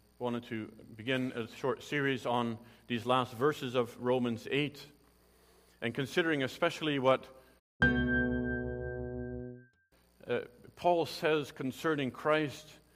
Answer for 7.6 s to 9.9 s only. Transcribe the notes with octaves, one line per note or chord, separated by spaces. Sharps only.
C#2 B2 A3 B3 G6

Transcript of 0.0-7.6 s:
wanted to begin a short series on these last verses of Romans 8 and considering especially what